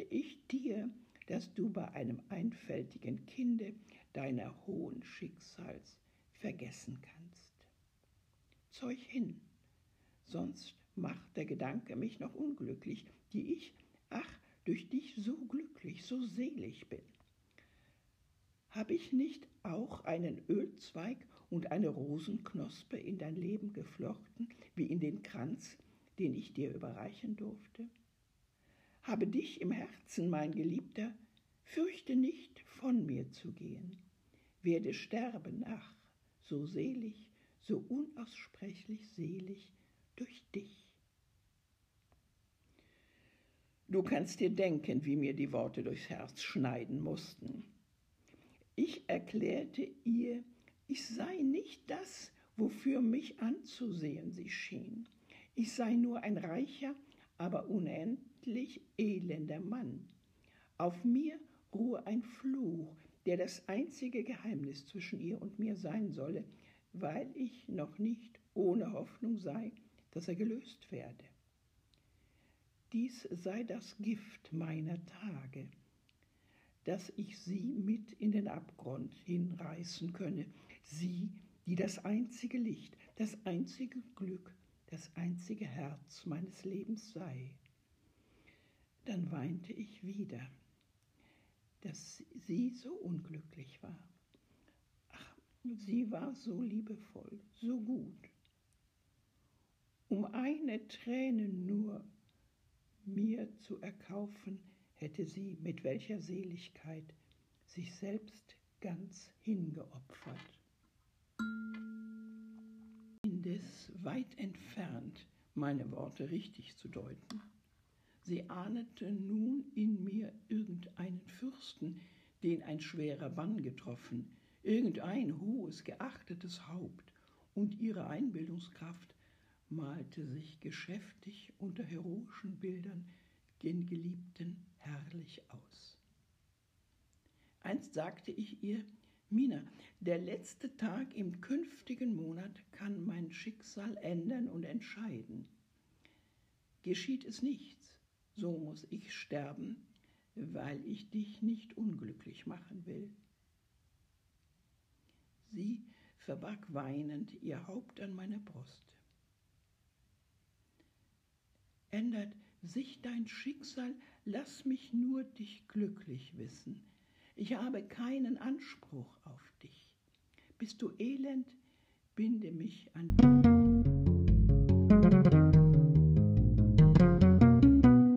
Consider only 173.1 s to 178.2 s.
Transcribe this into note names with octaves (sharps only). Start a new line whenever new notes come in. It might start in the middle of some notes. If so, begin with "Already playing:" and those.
Already playing: F#1
A#3
C#3 B3
F2 A#3
F1
C#3
F2
G#1
C#3
F#2
F#1 G#3
F3
C#3 F#3
F3
F2 D#3
F1 D#3
C#3
D#2
G#2
A#1
G#2
F#1 D#3
D#3
C#3 F3
F2 F#3
B2 A#3
C#2 C#4
B2 B3